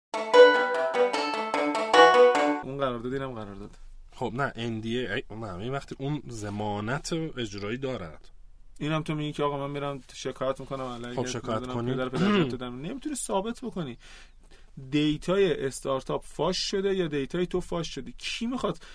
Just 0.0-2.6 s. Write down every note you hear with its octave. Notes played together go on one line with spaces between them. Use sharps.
A3
D3 B4
G3 B3
C3
G3 B3
D3 A4
A3
D3
A3
E3 F#4
B3
D3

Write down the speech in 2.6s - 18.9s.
اون قرارداد اینم قرارداد. خب نه NDA نه این وقتی اون ضمانت اجرایی دارد. اینم تو میگی که آقا من میرم شکایت می‌کنم علیه خب شکایت کنی. نمی‌تونی ثابت بکنی. data ی استارتاپ فاش شده یا data ی تو فاش شده کی می‌خواد؟